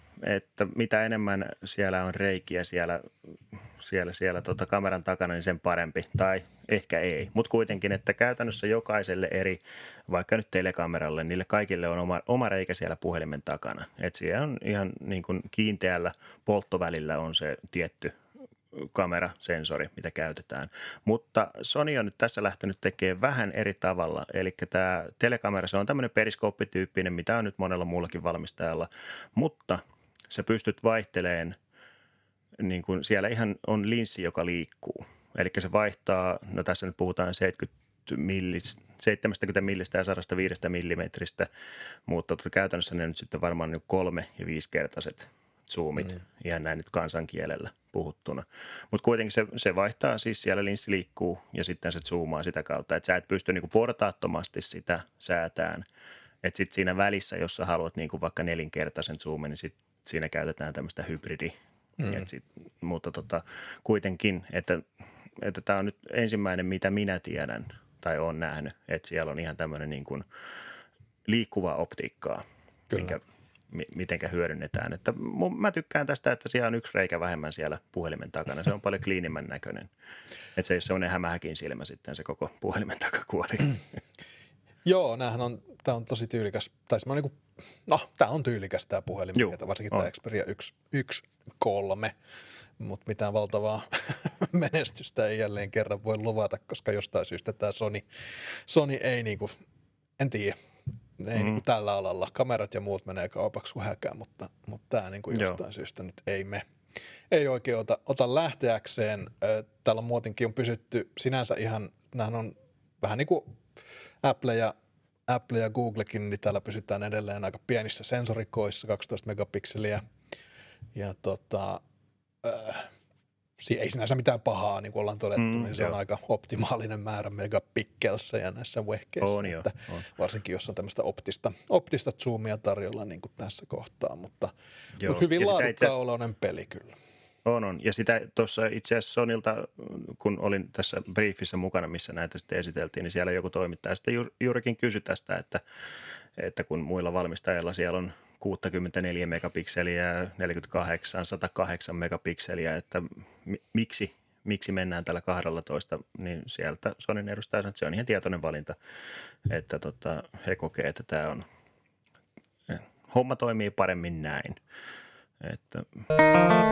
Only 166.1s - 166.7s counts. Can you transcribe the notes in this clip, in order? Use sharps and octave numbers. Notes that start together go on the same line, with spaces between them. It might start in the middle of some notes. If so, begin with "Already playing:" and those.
Already playing: D#3
D#4
F3
A3